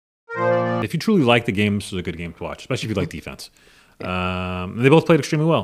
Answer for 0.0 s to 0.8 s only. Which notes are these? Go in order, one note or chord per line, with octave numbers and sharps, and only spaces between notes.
A#4
A#2 F3 C5
D5
D5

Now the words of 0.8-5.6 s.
If you truly like the game, this was a good game to watch, especially if you like defense. Um, they both played extremely well.